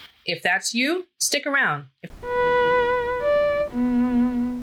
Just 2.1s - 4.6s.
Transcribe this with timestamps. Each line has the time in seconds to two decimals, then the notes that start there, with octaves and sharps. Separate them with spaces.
2.27 B4
3.22 D5
3.71 B3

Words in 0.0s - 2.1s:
If that's you, stick around. If